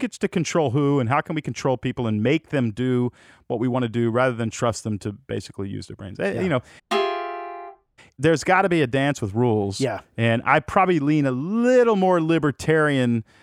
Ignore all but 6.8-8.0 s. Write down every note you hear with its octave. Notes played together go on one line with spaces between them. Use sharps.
F4 G4 G#4 E5